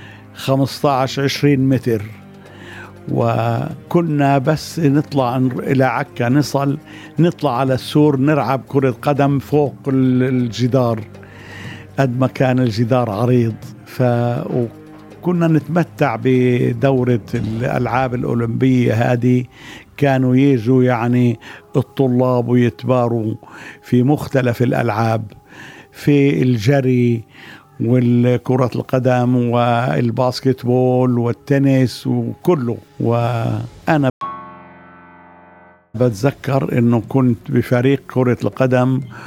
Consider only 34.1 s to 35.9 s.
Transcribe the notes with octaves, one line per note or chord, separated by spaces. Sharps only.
C2 F2 C#6 E6